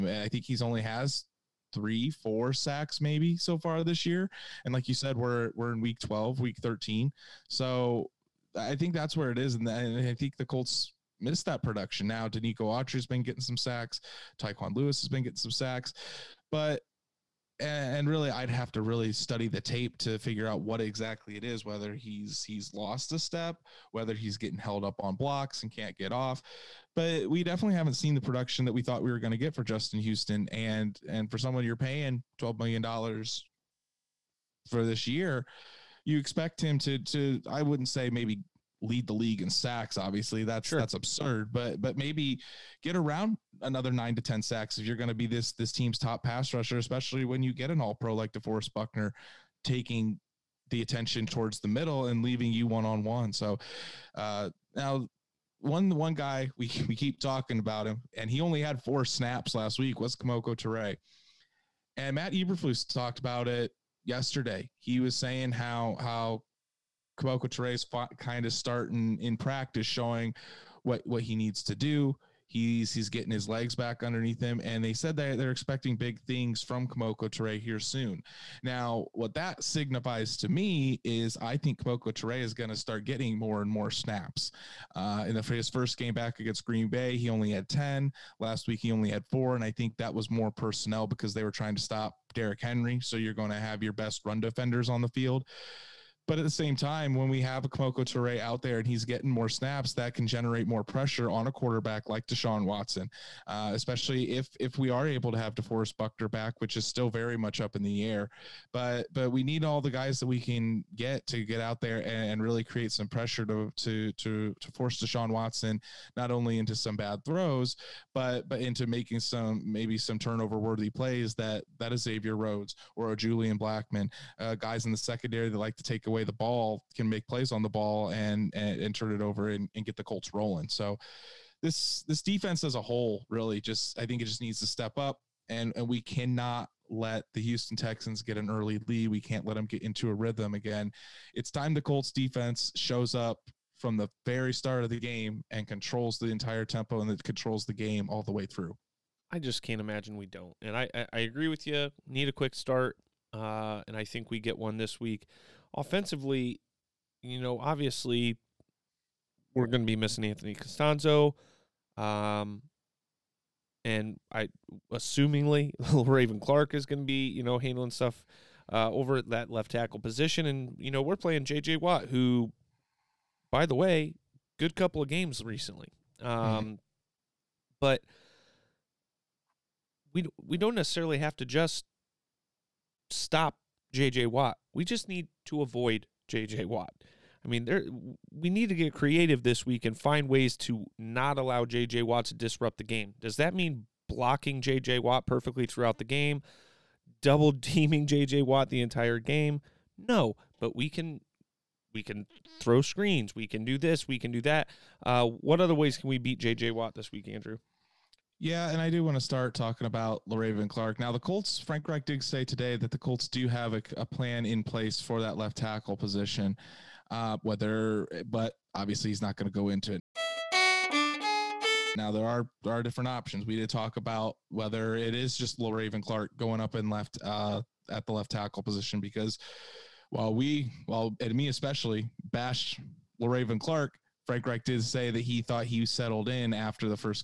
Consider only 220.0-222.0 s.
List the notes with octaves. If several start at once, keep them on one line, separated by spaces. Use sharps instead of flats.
E5
F#4
D4
G#4
A4